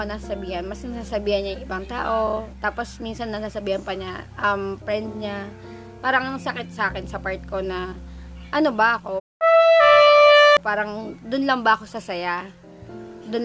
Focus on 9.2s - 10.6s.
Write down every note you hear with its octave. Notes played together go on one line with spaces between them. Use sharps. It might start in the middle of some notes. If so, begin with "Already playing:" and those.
E5
D5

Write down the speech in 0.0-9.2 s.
ako nasasabihan. Mas nasasabihan niya yung ibang tao. Tapos minsan nasasabihan pa niya, um, friend niya. Parang ang sakit sa akin sa part ko na, ano ba ako?